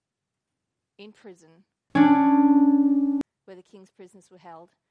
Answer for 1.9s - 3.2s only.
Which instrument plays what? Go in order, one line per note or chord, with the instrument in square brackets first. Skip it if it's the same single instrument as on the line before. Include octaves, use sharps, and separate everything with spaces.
[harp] C#4 D4